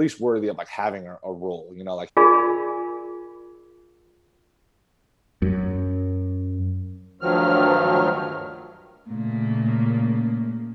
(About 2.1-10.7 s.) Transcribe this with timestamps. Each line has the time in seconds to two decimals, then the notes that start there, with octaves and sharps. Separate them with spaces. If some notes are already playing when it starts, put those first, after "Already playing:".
2.17 F4 G#4 A#4 D5 G#5 B5
5.42 F#2
7.21 D2 G2 D#3 F3 F#3 F6
9.08 A#2 C#3 A3 A#3